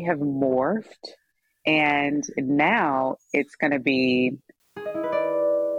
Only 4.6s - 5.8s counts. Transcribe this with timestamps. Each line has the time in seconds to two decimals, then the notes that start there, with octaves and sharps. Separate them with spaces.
4.76 G#4
4.85 D#5
4.94 E4
5.03 B4
5.12 D5